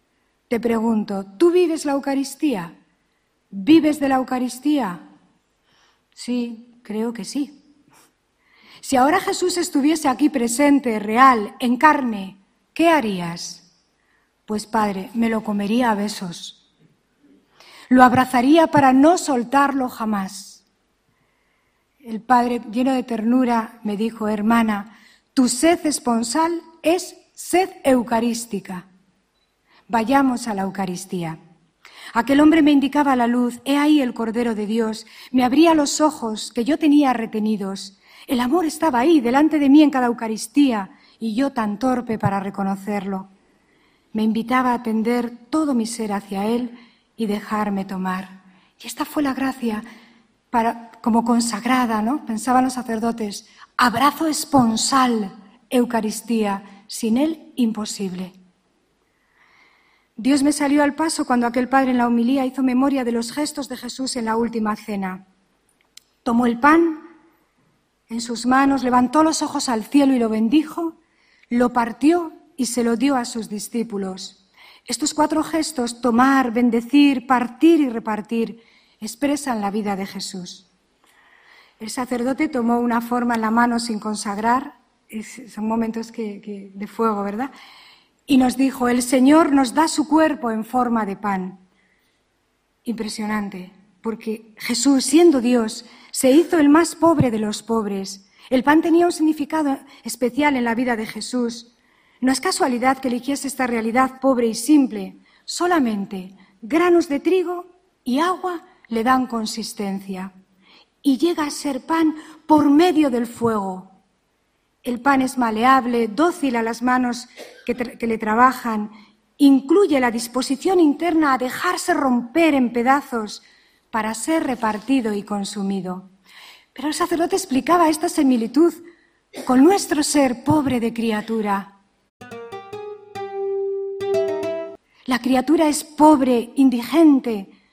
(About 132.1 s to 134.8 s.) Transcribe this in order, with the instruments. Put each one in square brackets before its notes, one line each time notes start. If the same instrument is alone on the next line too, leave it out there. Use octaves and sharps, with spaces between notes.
[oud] B3
A#3
G4
G#4
G4
G4
E4
D#4
E4